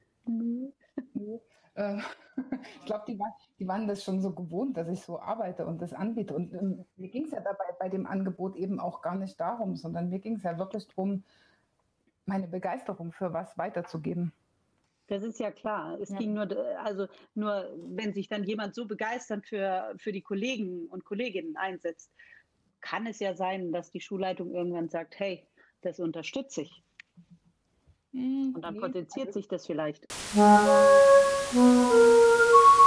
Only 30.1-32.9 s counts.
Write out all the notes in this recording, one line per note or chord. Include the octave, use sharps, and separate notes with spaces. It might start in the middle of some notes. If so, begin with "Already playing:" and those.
G#3
C#5
B3
A#4
C#6